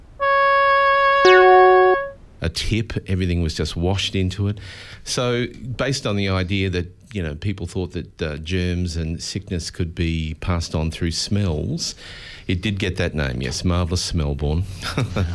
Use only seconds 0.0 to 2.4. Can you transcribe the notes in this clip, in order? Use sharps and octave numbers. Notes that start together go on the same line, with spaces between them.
C#5
F#4